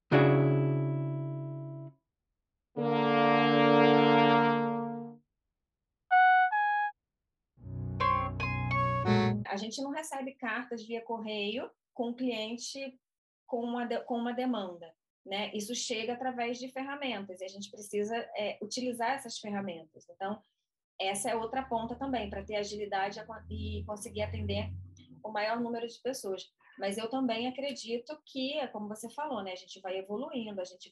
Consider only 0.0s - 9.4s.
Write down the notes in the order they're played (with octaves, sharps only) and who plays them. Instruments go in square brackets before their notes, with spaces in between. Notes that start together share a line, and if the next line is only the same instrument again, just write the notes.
[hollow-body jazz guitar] C#3 D4 E4 F#4 G#4
[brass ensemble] D3 A#3
[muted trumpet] F#5
G#5
[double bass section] B1 F#2 B2
[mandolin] C4 C#5 C6
G#5 C6
[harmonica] C#5 [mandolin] C#6
[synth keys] A#2 G#3 [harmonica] F#3 A3 F#4